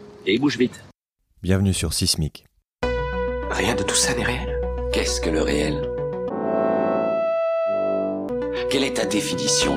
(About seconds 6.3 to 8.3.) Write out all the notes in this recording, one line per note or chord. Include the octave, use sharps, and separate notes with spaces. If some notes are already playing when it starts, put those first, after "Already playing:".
Already playing: A1 G2 F#3 A3 C4
E5
G1 G2 D3 G3